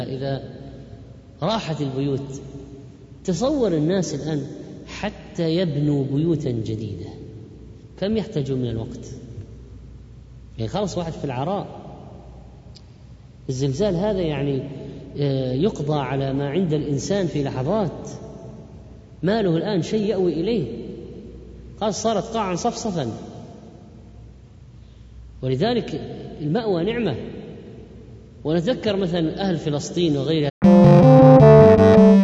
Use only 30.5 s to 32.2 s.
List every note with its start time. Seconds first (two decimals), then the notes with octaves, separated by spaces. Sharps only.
30.64 F3 G3
30.84 D3
31.02 D3 C4
31.22 D3
31.40 D3 A3
31.59 G2
31.77 G2 A3
31.97 G3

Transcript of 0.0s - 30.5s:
إذا راحت البيوت تصور الناس الآن حتى يبنوا بيوتا جديدة. كم يحتاجون من الوقت؟ يعني خلاص واحد في العراء. الزلزال هذا يعني آه، يقضى على ما عند الإنسان في لحظات. ما له الآن شيء يأوي إليه. خلاص صارت قاعا صفصفا. ولذلك المأوى نعمة. ونتذكر مثلا أهل فلسطين وغيرها